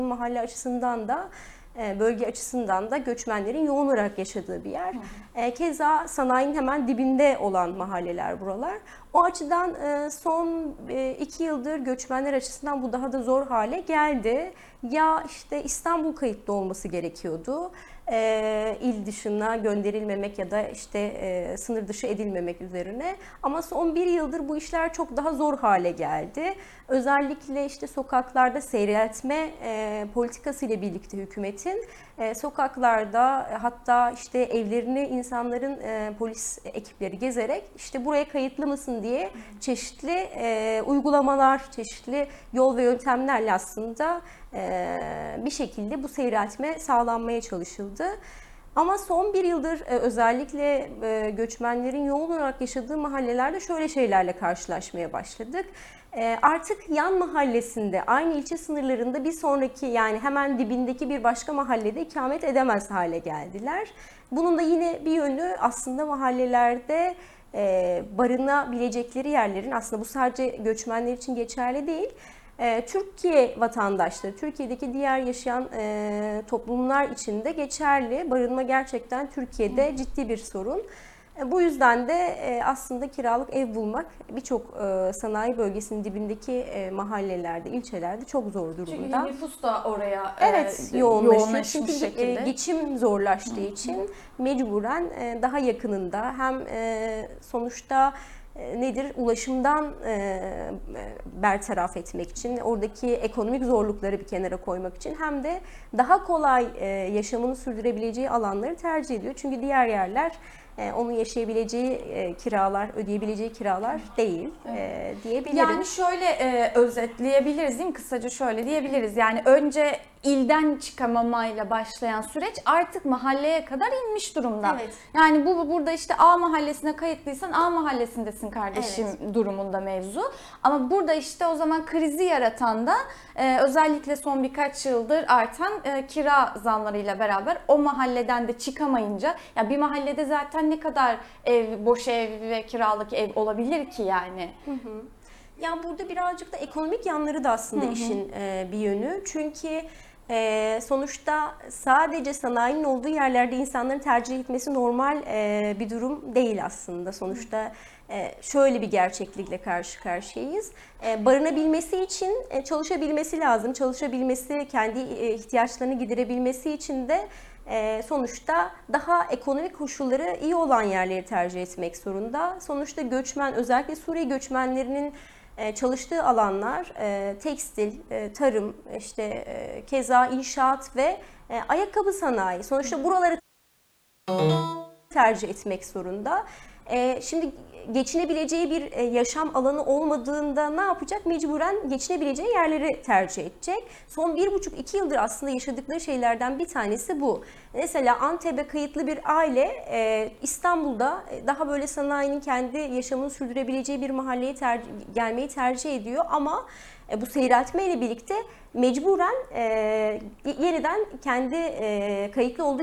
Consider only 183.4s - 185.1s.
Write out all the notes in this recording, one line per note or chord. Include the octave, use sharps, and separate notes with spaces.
F#3
D#3
E4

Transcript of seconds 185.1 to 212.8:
tercih etmek zorunda. E, Şimdi geçinebileceği bir e, yaşam alanı olmadığında ne yapacak? Mecburen geçinebileceği yerleri tercih edecek. Son bir buçuk iki yıldır aslında yaşadıkları şeylerden bir tanesi bu. Mesela Antep'e kayıtlı bir aile e, İstanbul'da e, daha böyle sanayinin kendi yaşamını sürdürebileceği bir mahalleye ter- gelmeyi tercih ediyor ama bu seyreltmeyle birlikte mecburen e, yeniden kendi e, kayıtlı olduğu